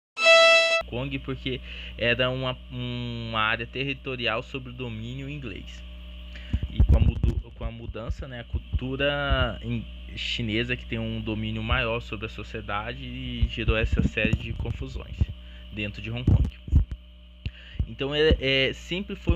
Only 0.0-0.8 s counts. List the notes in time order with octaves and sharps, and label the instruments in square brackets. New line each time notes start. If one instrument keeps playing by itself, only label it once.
[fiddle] E5 E6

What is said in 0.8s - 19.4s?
Kong, porque era uma, uma área territorial sob o domínio inglês. E com a, mudu, com a mudança, né, a cultura chinesa que tem um domínio maior sobre a sociedade gerou essa série de confusões dentro de Hong Kong. Então é, é, sempre foi